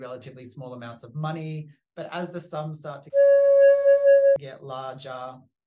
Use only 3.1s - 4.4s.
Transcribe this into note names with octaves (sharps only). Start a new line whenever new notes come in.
C#5